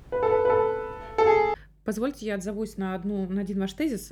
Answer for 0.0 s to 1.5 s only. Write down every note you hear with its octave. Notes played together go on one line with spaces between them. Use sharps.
B4
A4
B4
B4
A4
A4
G#4